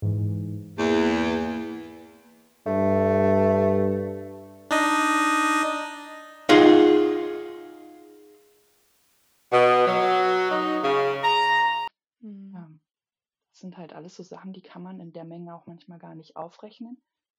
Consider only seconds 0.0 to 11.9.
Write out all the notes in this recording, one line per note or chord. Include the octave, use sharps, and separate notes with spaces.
G#2 E3
E2 A#3
G2 A3
D4 D#4 D#5
D#4 F4 G#4 F5 F#5
B2
F#3
D#4
C#3
A#5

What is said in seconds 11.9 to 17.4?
Mhm. Ja. Das sind halt alles so Sachen, die kann man in der Menge auch manchmal gar nicht aufrechnen.